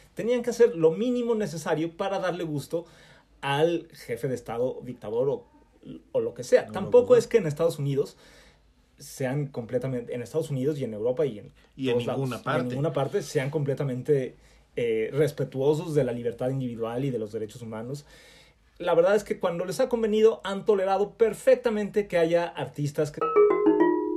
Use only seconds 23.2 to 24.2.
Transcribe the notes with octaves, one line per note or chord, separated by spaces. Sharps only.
A#4
G#4
F#4
D#4
F4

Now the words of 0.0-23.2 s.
Tenían que hacer lo mínimo necesario para darle gusto al jefe de Estado, dictador o, o lo que sea. No, Tampoco no, es que en Estados Unidos sean completamente, en Estados Unidos y en Europa y en, Y en lados, ninguna y en parte. ninguna parte sean completamente eh, respetuosos de la libertad individual y de los derechos humanos. La verdad es que cuando les ha convenido han tolerado perfectamente que haya artistas que